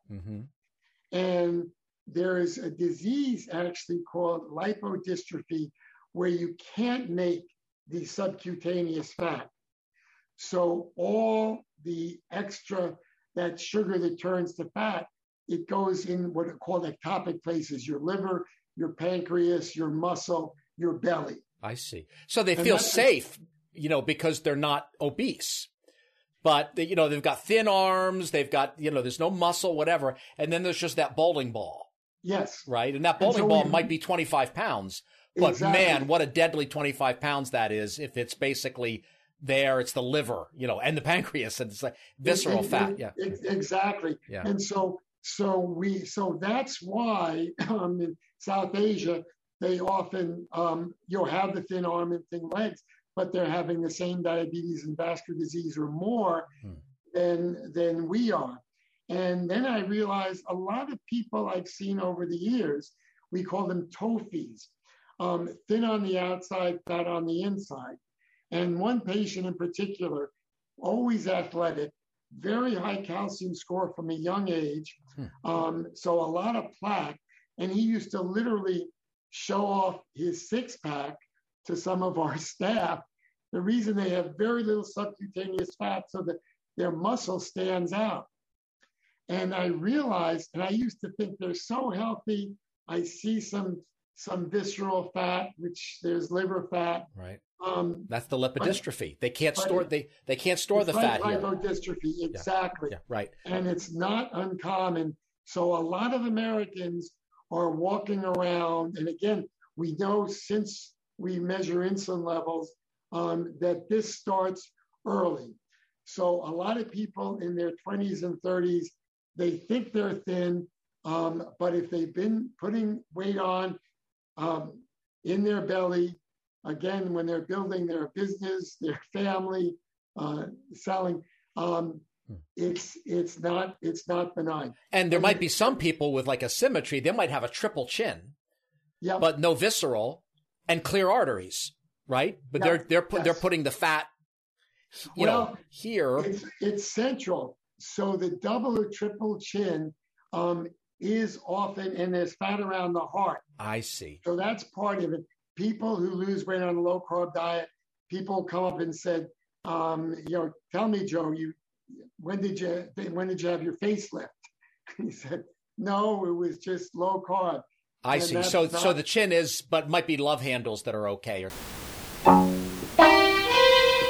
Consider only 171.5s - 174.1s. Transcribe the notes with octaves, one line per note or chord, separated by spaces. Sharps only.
F#2 F#3 A5
D#4 E4 G4
B4 C5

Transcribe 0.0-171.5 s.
Mm-hmm. And there is a disease actually called lipodystrophy where you can't make the subcutaneous fat. So all the extra, that sugar that turns to fat, it goes in what are called ectopic places, your liver, your pancreas, your muscle, your belly. I see. So they feel safe, you know, because they're not obese. But they, you know, they've got thin arms, they've got, you know, there's no muscle, whatever. And then there's just that bowling ball. Yes. Right. And that bowling and so ball we, might be 25 pounds, but exactly. man, what a deadly 25 pounds that is if it's basically there. It's the liver, you know, and the pancreas and it's like visceral it, it, fat. Yeah. It, exactly. Yeah. And so, so we, so that's why um, in South Asia, they often, um, you'll have the thin arm and thin legs, but they're having the same diabetes and vascular disease or more hmm. than, than we are. And then I realized a lot of people I've seen over the years, we call them TOFIs, um, thin on the outside, fat on the inside. And one patient in particular, always athletic, very high calcium score from a young age. Hmm. Um, so a lot of plaque. And he used to literally show off his six pack to some of our staff. The reason they have very little subcutaneous fat so that their muscle stands out. And I realized, and I used to think they're so healthy. I see some some visceral fat, which there's liver fat. Right. Um, That's the lipodystrophy. But, they can't store they they can't store the like fat here. Lipodystrophy, exactly. Yeah. yeah, right. And it's not uncommon. So a lot of Americans are walking around, and again, we know since we measure insulin levels um, that this starts early. So a lot of people in their 20s and 30s, they think they're thin, um, but if they've been putting weight on um, in their belly, again, when they're building their business, their family, uh, selling, um, hmm. it's it's not it's not benign. And there might be some people with like a symmetry. They might have a triple chin, yeah, but no visceral and clear arteries, right? But they're they're yes. they're putting the fat, you well, know, here. It's, it's central. So the double or triple chin um, is often, and there's fat around the heart. I see. So that's part of it. People who lose weight on a low carb diet, people come up and said, um, you know, tell me, Joe, you when did you when did you have your facelift? he said, no, it was just low carb. I and see. So, not, so the chin is, but might be love handles that are okay or